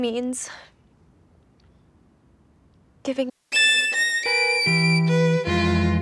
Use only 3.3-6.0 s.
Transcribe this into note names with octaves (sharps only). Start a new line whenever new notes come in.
A6 E7
A#6
A#4 B4 G#5 D7
E3 G4
B4
F2 E3 G#3 F4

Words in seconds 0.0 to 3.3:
means giving